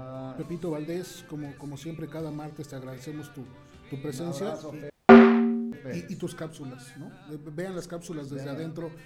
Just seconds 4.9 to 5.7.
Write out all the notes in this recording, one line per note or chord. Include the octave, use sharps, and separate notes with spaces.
A#3 G4 C5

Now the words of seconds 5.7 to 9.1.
y, tus cápsulas. ¿no? Vean las cápsulas desde adentro